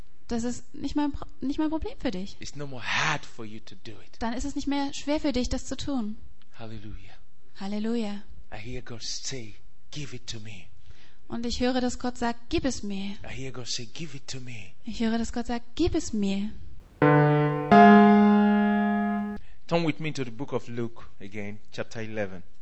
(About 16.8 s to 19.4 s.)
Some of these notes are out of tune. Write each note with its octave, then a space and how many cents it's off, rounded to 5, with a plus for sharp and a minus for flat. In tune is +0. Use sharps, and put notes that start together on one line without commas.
D3 +20 B4 +0
G#3 +0 F5 +0